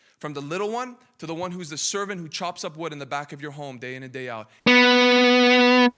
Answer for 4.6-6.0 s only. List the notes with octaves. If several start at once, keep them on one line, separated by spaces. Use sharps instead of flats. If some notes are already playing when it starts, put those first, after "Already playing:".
B3